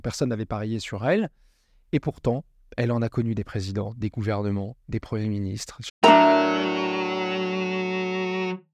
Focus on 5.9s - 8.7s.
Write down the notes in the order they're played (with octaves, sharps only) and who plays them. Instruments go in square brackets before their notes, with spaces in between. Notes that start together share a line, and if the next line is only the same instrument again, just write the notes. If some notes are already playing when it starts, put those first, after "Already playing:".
[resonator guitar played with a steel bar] A2 A#4 E5 [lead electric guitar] F#3 [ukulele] D4 A#5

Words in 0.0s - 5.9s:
Personne n'avait parié sur elle. Et pourtant, elle en a connu des présidents, des gouvernements, des premiers ministres.